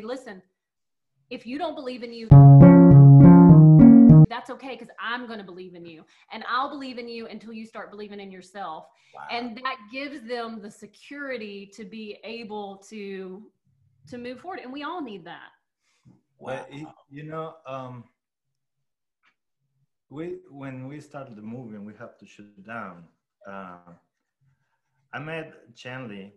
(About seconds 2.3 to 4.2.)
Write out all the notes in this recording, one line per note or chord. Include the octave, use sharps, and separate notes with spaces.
C#3
F3 C#4
C#3
F3 C#4
D#3
A#3 C#4
D#3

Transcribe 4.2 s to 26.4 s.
that's okay because I'm going to believe in you and I'll believe in you until you start believing in yourself. Wow. And that gives them the security to be able to to move forward and we all need that. Well, you know, um, we when we started the movie and we have to shoot down, uh, I met Chanley,